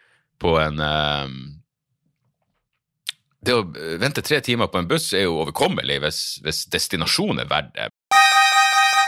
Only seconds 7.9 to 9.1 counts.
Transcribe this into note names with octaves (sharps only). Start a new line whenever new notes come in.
G5 D#6 A#6